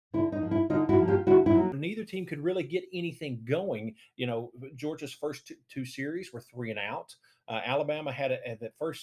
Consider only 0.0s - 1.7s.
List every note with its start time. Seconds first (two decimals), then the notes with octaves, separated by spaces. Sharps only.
0.14 D3 E4
0.32 D#4
0.41 F3 A#3
0.51 E4
0.70 D3 D#4 F4
0.89 E4 F#4
0.99 F3 A#3
1.08 F4 G4
1.27 D3 E4 F#4
1.46 E4
1.55 F#3 A#3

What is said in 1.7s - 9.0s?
neither team could really get anything going. You know, Georgia's first two, two series were three and out. Uh, Alabama had a, that first